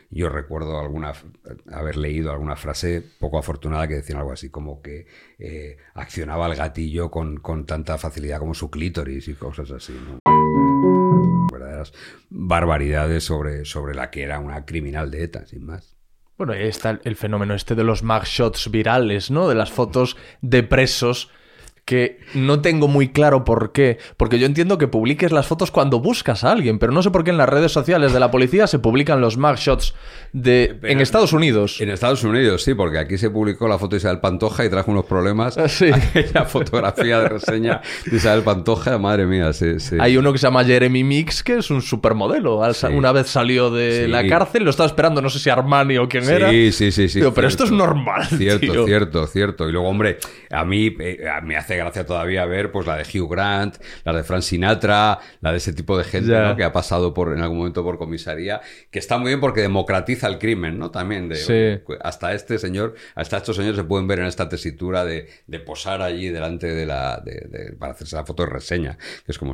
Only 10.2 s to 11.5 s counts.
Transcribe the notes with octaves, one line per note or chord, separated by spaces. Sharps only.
D#2 B5
C#3
F#3
F1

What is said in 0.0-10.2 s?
yo recuerdo alguna haber leído alguna frase poco afortunada que decían algo así como que eh, accionaba el gatillo con, con tanta facilidad como su clítoris y cosas así, ¿no?